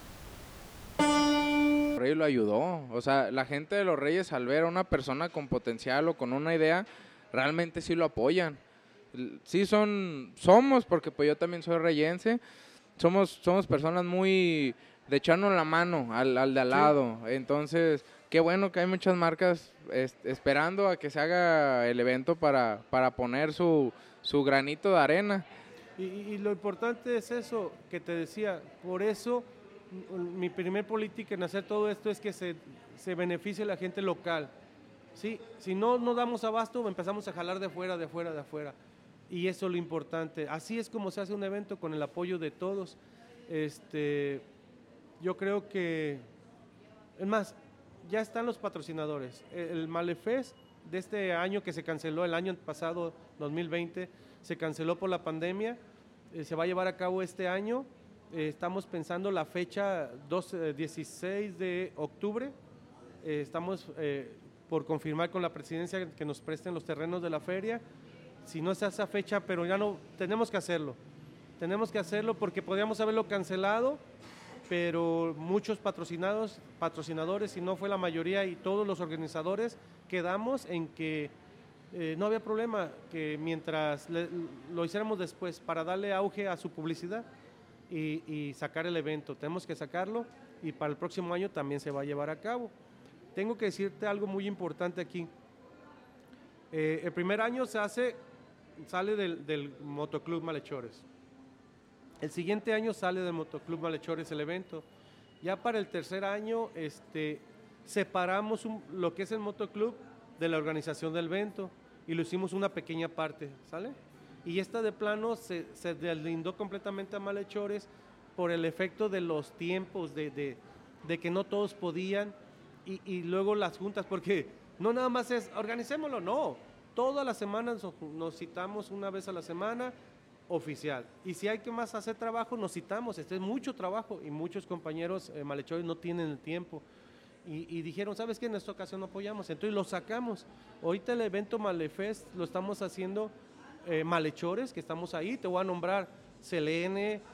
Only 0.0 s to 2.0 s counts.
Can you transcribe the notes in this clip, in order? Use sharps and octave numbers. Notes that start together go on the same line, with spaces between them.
D4